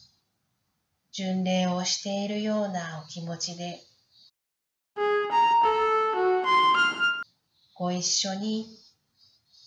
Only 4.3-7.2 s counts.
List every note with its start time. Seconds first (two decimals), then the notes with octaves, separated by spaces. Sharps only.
4.98 G#4
5.32 A#5
5.64 A4
6.15 F#4
6.46 C6
6.77 F6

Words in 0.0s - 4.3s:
巡礼をしているようなお気持ちで